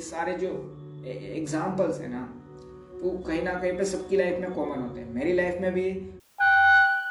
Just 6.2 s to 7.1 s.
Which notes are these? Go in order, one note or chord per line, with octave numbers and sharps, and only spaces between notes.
G5 F#6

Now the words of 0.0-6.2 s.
सारे जो एग्जाम्पल्स है ना वो कहीं ना कहीं पे सबकी लाइफ में कॉमन होते हैं। मेरी लाइफ में भी